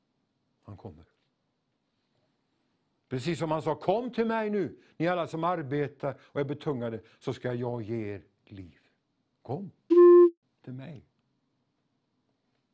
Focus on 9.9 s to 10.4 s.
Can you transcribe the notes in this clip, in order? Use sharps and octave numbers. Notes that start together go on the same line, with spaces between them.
E4
F4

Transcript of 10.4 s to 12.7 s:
till mig.